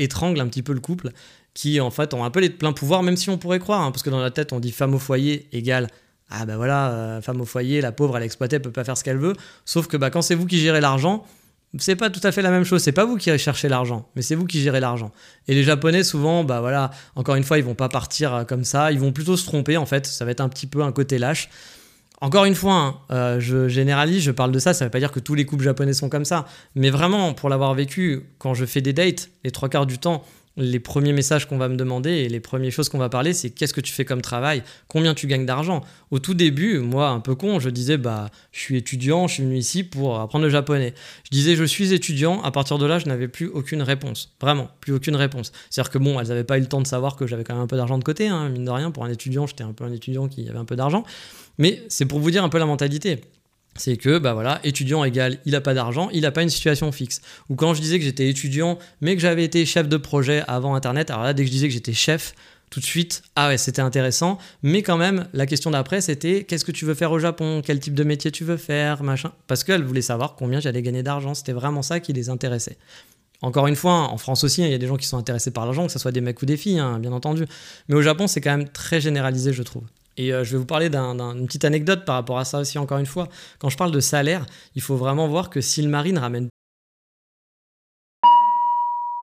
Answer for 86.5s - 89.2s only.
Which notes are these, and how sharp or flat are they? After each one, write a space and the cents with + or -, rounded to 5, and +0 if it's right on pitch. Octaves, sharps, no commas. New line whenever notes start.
B5 -45